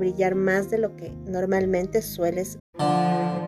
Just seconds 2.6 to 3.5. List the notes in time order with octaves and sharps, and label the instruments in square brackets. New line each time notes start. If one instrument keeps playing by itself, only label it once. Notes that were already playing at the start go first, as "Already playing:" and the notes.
[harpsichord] D3 [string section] F3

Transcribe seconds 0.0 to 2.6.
brillar más de lo que normalmente sueles